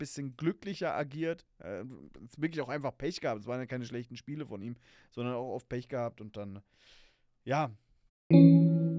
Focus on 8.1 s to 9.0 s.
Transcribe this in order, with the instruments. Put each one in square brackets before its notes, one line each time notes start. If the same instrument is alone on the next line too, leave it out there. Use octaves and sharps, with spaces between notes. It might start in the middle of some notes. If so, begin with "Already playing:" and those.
[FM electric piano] E3 F3 C#4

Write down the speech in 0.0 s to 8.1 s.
bisschen glücklicher agiert. Äh, wirklich auch einfach Pech gehabt. Es waren ja keine schlechten Spiele von ihm, sondern auch oft Pech gehabt und dann, ja,